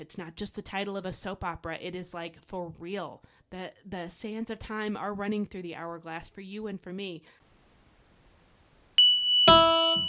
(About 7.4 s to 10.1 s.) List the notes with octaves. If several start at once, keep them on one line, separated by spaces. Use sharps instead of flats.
F#7
E4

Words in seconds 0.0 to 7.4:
It's not just the title of a soap opera. It is like for real. The the sands of time are running through the hourglass for you and for me.